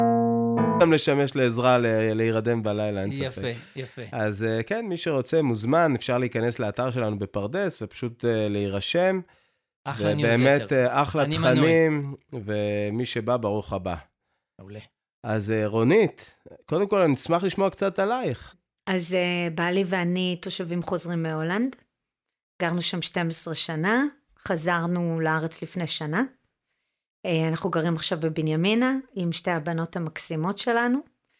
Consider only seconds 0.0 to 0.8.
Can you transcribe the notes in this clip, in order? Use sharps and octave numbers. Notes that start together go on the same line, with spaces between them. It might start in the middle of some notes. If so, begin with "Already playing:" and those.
Already playing: A#2
A2 E3